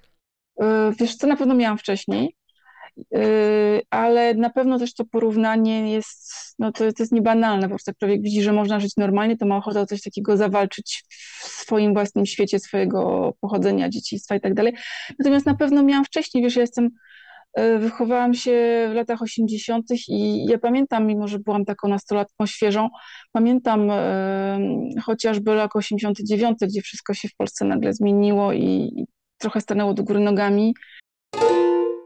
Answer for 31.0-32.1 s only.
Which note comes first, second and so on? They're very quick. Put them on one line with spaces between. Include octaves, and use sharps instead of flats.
G#4 A5 A#4 B4 F4